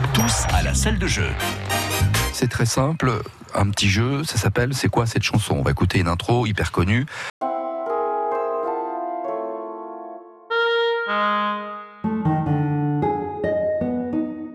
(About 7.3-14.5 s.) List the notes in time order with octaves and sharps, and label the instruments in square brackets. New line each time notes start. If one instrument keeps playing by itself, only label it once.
[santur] C4 E4 F#5
G#4 A#4
C5 E6
E4 F4 F#5 A5
A3 C#5
[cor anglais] A#4
G#3
[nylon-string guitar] A3
D#3
D3
G#4
D#5
B3
D#4